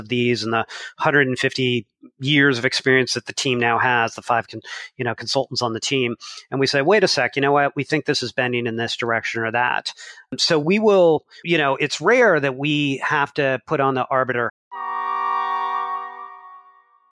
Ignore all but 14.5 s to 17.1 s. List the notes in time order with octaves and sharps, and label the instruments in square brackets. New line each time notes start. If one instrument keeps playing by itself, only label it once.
[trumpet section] B3 G4 A#5 C#6 D6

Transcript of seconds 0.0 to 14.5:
of these and the 150 years of experience that the team now has, the five con, you know consultants on the team, and we say, wait a sec, you know what? We think this is bending in this direction or that. So we will, you know, it's rare that we have to put on the arbiter